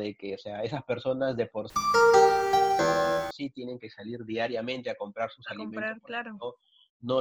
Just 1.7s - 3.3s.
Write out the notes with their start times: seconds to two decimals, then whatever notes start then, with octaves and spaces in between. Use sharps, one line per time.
1.76 D6
1.94 A#4
2.14 G4
2.53 G5
2.79 E2